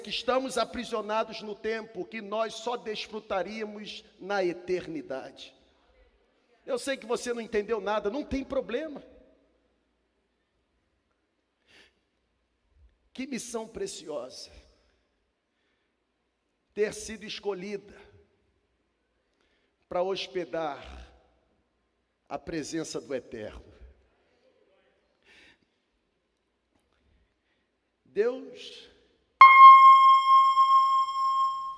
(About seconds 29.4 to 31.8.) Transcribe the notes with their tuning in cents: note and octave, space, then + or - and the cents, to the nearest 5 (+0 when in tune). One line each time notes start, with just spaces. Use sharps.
C6 +40